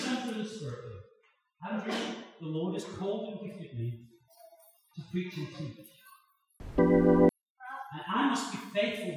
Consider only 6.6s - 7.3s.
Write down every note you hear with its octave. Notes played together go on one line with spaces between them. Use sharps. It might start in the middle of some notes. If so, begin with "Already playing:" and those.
F3 B3 D4 G4 B4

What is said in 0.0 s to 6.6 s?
sounds really spiritual Andrew, the Lord has called and gifted me to preach and teach.